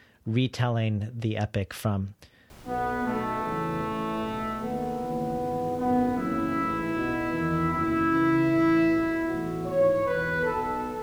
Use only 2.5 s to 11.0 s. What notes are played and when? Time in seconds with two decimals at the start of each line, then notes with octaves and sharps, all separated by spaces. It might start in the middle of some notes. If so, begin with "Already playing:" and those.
2.66 B1 B2 B3
3.05 B1 B2 A3
3.44 E2 C#3 E3
3.82 A1 A2 E3
4.21 B1 B2
4.59 D#2 D#3 B3
4.99 D#2 C#3 E3
5.38 G#1 G#2 E3
5.77 G#1 F#2 D#3 B3
6.15 F#1 F#2 C#3 E3 E4
6.54 A1 G#2 E3
6.93 B1 B2
7.33 E2 D#3
7.71 F#1 F#2 E3 E4
8.10 C#2 C#3 E3
8.48 A1 A2 E3
8.88 B1 B2
9.26 B1 A2 E3 F#4
9.65 G#1 G#2 E3 C#5
10.04 E2 B2 B4
10.43 B1 B2 A4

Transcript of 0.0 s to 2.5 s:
retelling the epic from